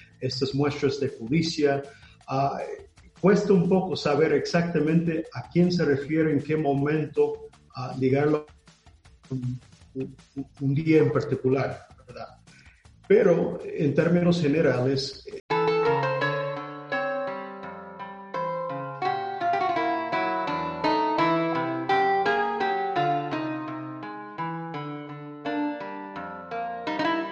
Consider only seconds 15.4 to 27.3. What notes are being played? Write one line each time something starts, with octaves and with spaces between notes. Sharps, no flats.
E3 A4
A4
C#3 A#4
C5
D3 C#5
D3
C4 C#5
G3
F2
G3
E3 C5
C#3
F#4
A#2 G4
A#2 F4
G4
F#4
F4
A#3 E4
F#3 E4
E2 D4
A3 D#4
E3 E4
C3
F#2 G4
A#3 G#4
F#3 G4
D3 F4
C3 D#4
C3
G#3
E3
D3
D3
A#3 D4
G3
F2
A#3
G3 D#4
D#4
E4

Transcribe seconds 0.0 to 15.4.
estas muestras de justicia, uh, cuesta un poco saber exactamente a quién se refiere, en qué momento, uh, ligarlo un, un, día en particular, ¿verdad? Pero en términos generales,